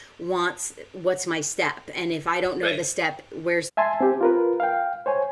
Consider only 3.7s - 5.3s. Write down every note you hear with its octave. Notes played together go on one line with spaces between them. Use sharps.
E5 G#5 A5 C6
C4 G4
F4 A#4 B4
F5 G5
C5 C#5 G#5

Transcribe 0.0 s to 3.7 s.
wants what's my step and if i don't know right. the step where's